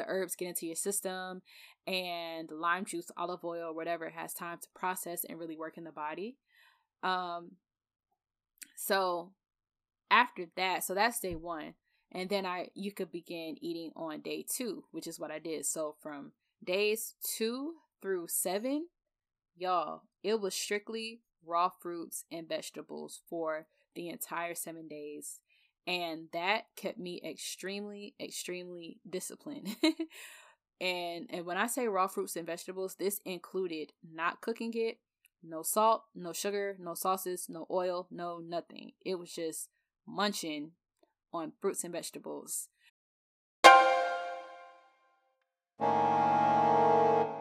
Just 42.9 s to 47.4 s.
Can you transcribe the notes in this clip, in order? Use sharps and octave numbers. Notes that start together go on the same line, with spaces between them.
C5 F5 G5
A2 D#3 A3 A#3 C#4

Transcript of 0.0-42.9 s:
herbs get into your system, and lime juice, olive oil, whatever has time to process and really work in the body. Um, so after that, so that's day one. And then I you could begin eating on day two, which is what I did. So from days two through seven, y'all, it was strictly raw fruits and vegetables for the entire seven days. And that kept me extremely, extremely disciplined. and and when I say raw fruits and vegetables, this included not cooking it, no salt, no sugar, no sauces, no oil, no nothing. It was just munching on fruits and vegetables,